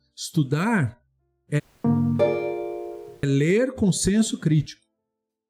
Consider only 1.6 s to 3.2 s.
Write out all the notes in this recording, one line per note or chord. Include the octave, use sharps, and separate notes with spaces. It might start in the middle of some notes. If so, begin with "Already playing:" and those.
G#2 D3 A#3
F4 G#4 A#4 D5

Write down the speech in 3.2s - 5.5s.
ler com senso crítico.